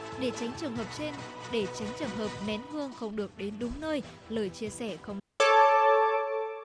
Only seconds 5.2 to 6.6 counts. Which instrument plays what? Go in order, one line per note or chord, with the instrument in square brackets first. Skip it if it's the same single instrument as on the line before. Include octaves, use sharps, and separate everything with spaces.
[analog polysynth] A4 C#5 A5 D6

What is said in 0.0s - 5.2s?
để tránh trường hợp trên, để tránh trường hợp nén hương không được đến đúng nơi, lời chia sẻ không